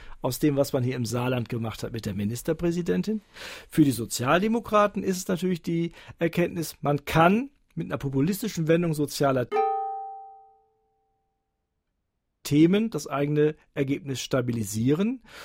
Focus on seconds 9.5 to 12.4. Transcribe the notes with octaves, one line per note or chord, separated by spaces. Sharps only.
G#4 A4 G5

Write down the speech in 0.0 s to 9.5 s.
aus dem, was man hier im Saarland gemacht hat mit der Ministerpräsidentin. Für die Sozialdemokraten ist es natürlich die Erkenntnis, man kann mit einer populistischen Wendung sozialer